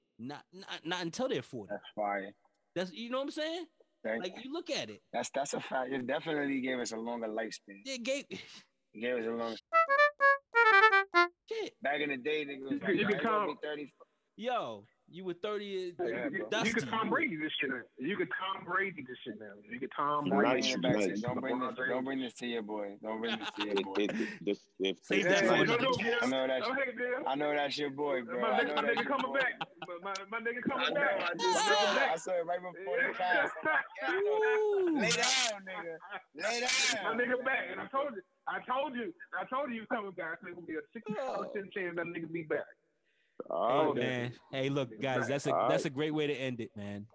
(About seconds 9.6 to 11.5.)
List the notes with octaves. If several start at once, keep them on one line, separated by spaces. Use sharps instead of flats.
E5
C#5
D5
C#5
A#4
A4
G4
A4
G4
F4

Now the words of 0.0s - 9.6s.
not not not until they're 40. That's fire. That's you know what I'm saying? Thank Like you look at it. That's that's a fact. It definitely gave us a longer lifespan. It gave It gave us a longer.